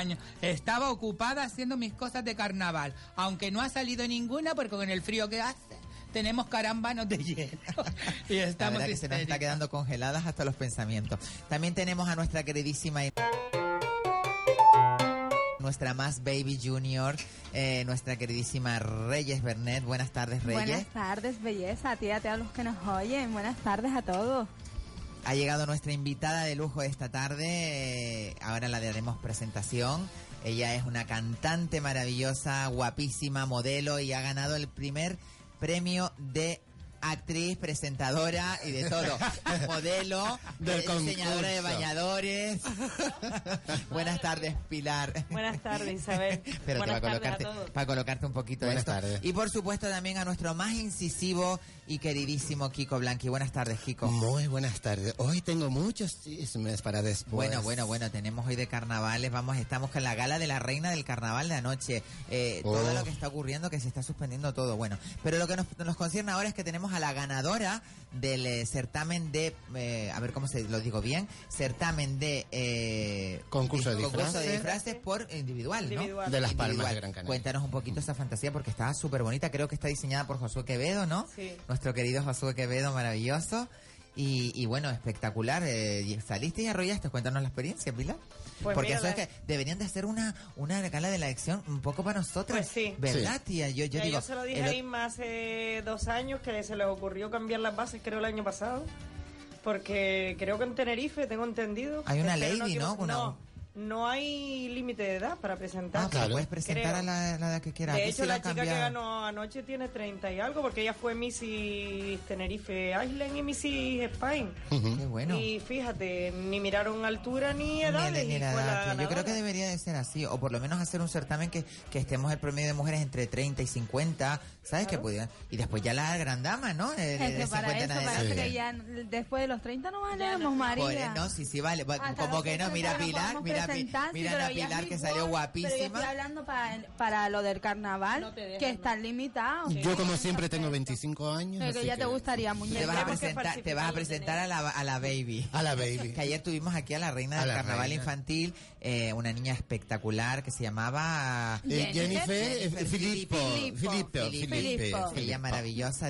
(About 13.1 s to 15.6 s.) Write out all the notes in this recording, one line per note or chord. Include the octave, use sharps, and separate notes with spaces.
A#3
B3
F3
A#4
F#4
G4
C5
A5
B2
C4
C#5